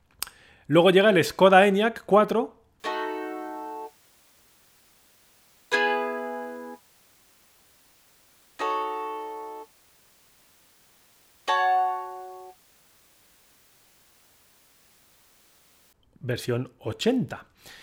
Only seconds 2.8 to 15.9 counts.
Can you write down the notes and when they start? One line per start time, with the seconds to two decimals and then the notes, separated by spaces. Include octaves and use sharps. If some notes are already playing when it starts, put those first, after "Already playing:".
2.84 A3 D#4 F#4 A4
5.72 B3 E4 G#4 B4
8.59 D#4 F#4 A4 C#5
11.48 F#4 C#5 F#5 A5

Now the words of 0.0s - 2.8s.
Luego llega el Skoda Enyaq 4,